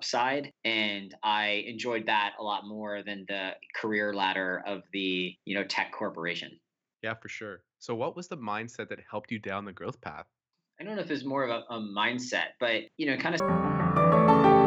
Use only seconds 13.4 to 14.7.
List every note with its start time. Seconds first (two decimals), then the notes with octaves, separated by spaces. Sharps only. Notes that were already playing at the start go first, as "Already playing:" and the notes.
Already playing: G3 C#5 C#6
13.48 F2
13.64 D3
13.80 F2
13.96 E3 D5 D6
14.12 A3 C#5 C#6
14.28 C#3 A4 A5
14.44 G4 G5